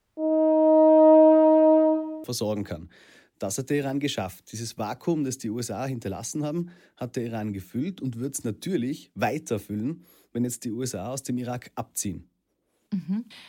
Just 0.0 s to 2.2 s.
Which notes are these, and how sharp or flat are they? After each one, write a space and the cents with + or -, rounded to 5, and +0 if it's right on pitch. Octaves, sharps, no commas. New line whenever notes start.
D#4 +15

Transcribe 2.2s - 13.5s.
versorgen kann. Das hat der Iran geschafft. Dieses Vakuum, das die USA hinterlassen haben, hat der Iran gefüllt und wird es natürlich weiterfüllen, wenn jetzt die USA aus dem Irak abziehen. Mhm.